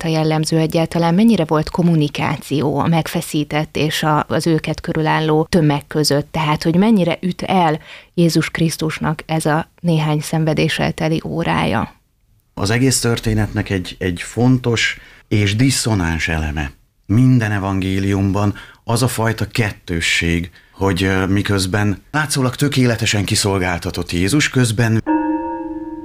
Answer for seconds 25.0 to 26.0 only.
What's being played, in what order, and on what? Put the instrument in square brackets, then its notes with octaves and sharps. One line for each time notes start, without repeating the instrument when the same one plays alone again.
[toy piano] D#4 E4 C5 D5 A#5